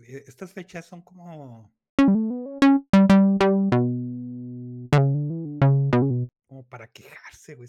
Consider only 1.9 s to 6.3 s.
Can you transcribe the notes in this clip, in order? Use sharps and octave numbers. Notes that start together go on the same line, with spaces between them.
C#4
G3
A3
B3
C#4
C#4
G3
G3
G3
B2
D3
C#3
D3
E3
D3
C#3
B2
C#3
B2